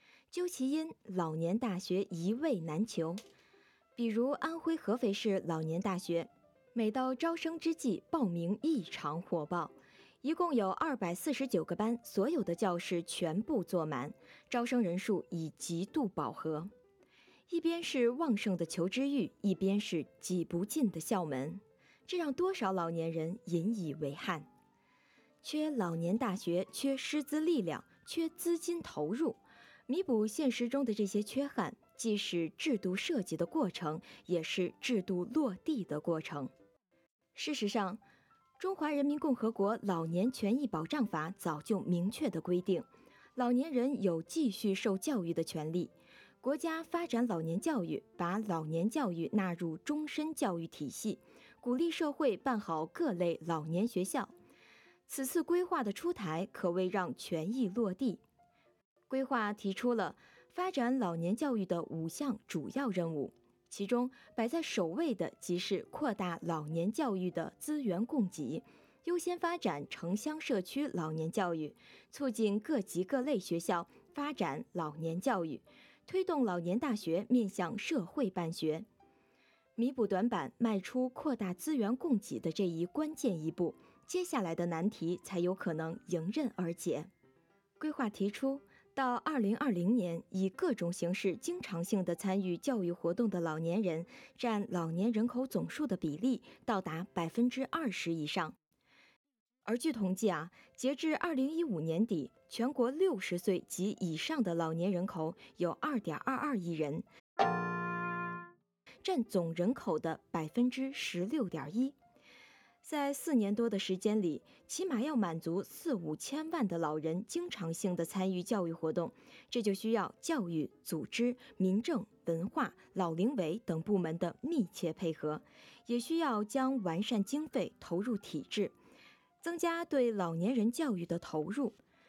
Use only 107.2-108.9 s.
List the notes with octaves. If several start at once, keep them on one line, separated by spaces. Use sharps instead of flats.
A#1 D3 A#3 F4 G5 A5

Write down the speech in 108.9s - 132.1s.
占总人口的百分之十六点一。在四年多的时间里，起码要满足四五千万的老人经常性的参与教育活动，这就需要教育组织、民政、文化、老龄委等部门的密切配合，也需要将完善经费投入体制，增加对老年人教育的投入。